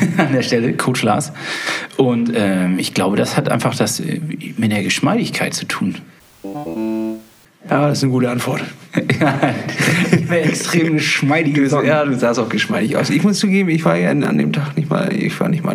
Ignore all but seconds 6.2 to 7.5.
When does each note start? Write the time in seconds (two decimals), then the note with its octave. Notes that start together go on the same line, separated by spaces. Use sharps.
6.44 G2
6.54 D3
6.65 E2
6.76 A2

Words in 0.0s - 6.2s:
an der Stelle, Coach Lars. Und ähm, ich glaube, das hat einfach das äh, mit der Geschmeidigkeit zu tun.